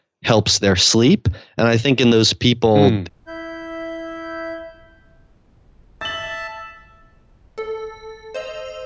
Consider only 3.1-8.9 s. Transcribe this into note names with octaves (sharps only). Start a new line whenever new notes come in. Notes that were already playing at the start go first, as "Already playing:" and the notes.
E4 E5 G6
E5 A5 A6 F#7
A4
C5 D#5 E6 F7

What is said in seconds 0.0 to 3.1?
helps their sleep. And I think in those people, mm.